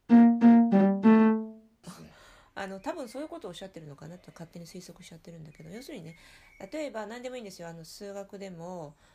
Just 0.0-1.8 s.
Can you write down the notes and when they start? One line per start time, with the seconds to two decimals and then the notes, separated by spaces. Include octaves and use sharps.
0.10 A#3
0.42 A#3
0.72 G3
1.04 A3